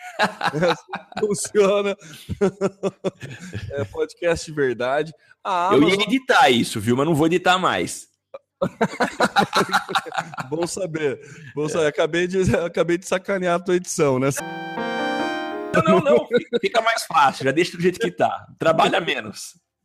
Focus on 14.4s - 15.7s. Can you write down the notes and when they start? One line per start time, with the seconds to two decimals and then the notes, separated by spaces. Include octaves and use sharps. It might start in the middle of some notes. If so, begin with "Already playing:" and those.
Already playing: E3 F#3 G5
14.77 A#3 C4 G5
14.98 C4 D4
15.19 D#4 F4
15.52 G#4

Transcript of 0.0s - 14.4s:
É, funciona. É podcast verdade. Amazon... Eu ia editar isso, viu? Mas não vou editar mais. Bom saber. Bom saber. Acabei, de, acabei de sacanear a tua edição, né?